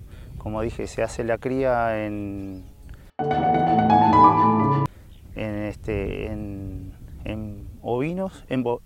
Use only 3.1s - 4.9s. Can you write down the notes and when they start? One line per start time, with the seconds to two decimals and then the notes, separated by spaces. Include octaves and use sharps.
3.19 D3 F#5
3.31 F#5
3.38 E2
3.43 F#5
3.54 E3 F#5
3.67 F#5
3.72 A2
3.79 F#5
3.89 E3 G#5
4.01 A5
4.07 G#2
4.13 B5
4.24 E3 D6
4.42 A2
4.59 C#3 B5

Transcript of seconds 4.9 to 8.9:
en, este, en, ovinos, en,